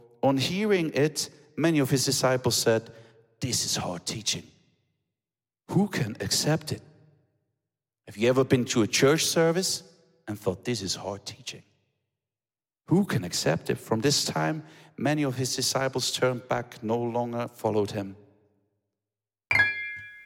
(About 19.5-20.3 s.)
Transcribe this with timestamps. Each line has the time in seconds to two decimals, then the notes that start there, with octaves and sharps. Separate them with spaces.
19.51 D7
19.55 C7
19.59 G#6